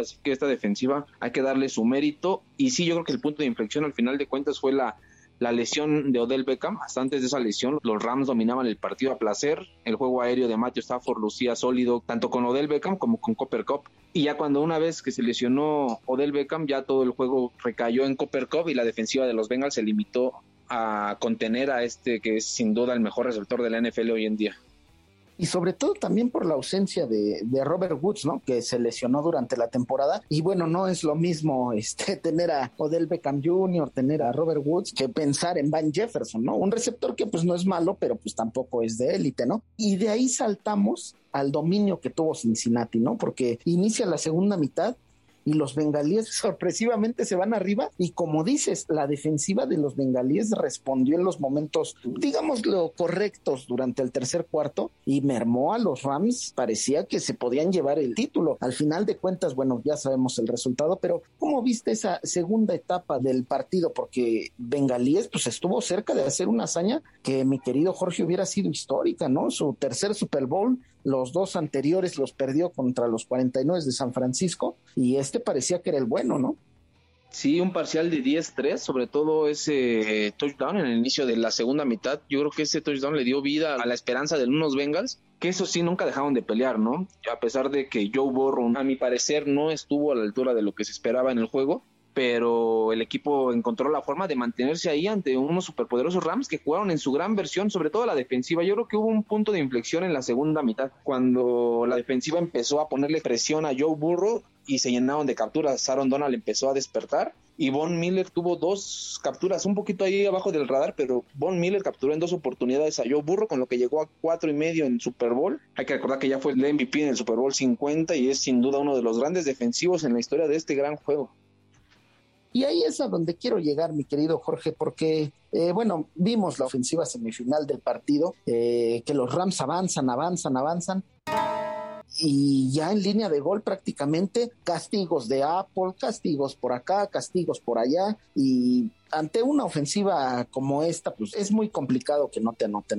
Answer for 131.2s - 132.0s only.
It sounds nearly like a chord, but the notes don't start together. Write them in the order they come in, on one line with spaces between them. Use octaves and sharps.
D#4 A3 E4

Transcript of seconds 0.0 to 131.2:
Así que esta defensiva hay que darle su mérito. Y sí, yo creo que el punto de inflexión al final de cuentas fue la, la lesión de Odell Beckham. Hasta antes de esa lesión, los Rams dominaban el partido a placer. El juego aéreo de Matthew Stafford lucía sólido, tanto con Odell Beckham como con Copper Cup. Y ya cuando una vez que se lesionó Odell Beckham, ya todo el juego recayó en Copper Cup y la defensiva de los Bengals se limitó a contener a este que es sin duda el mejor receptor de la NFL hoy en día. Y sobre todo también por la ausencia de, de, Robert Woods, ¿no? Que se lesionó durante la temporada. Y bueno, no es lo mismo este, tener a Odell Beckham Jr., tener a Robert Woods, que pensar en Van Jefferson, ¿no? Un receptor que pues no es malo, pero pues tampoco es de élite, ¿no? Y de ahí saltamos al dominio que tuvo Cincinnati, ¿no? Porque inicia la segunda mitad y los bengalíes sorpresivamente se van arriba y como dices, la defensiva de los bengalíes respondió en los momentos, digámoslo, correctos durante el tercer cuarto y mermó a los Rams, parecía que se podían llevar el título. Al final de cuentas, bueno, ya sabemos el resultado, pero ¿cómo viste esa segunda etapa del partido? Porque bengalíes pues estuvo cerca de hacer una hazaña que mi querido Jorge hubiera sido histórica, ¿no? Su tercer Super Bowl los dos anteriores los perdió contra los 49 de San Francisco y este parecía que era el bueno, ¿no? Sí, un parcial de 10-3, sobre todo ese touchdown en el inicio de la segunda mitad. Yo creo que ese touchdown le dio vida a la esperanza de unos Bengals, que eso sí nunca dejaron de pelear, ¿no? A pesar de que Joe Burrow, a mi parecer, no estuvo a la altura de lo que se esperaba en el juego, pero el equipo encontró la forma de mantenerse ahí ante unos superpoderosos Rams que jugaron en su gran versión, sobre todo la defensiva. Yo creo que hubo un punto de inflexión en la segunda mitad, cuando la defensiva empezó a ponerle presión a Joe Burrow y se llenaron de capturas. Aaron Donald empezó a despertar y Von Miller tuvo dos capturas, un poquito ahí abajo del radar, pero Von Miller capturó en dos oportunidades a Joe Burrow, con lo que llegó a cuatro y medio en Super Bowl. Hay que recordar que ya fue el MVP en el Super Bowl 50 y es sin duda uno de los grandes defensivos en la historia de este gran juego. Y ahí es a donde quiero llegar, mi querido Jorge, porque, eh, bueno, vimos la ofensiva semifinal del partido, eh, que los Rams avanzan, avanzan, avanzan,